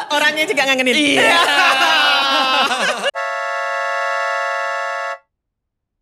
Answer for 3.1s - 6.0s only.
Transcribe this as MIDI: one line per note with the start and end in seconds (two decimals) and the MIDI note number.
3.15 5.12 73
3.15 5.12 76
3.15 5.12 77
3.15 5.12 81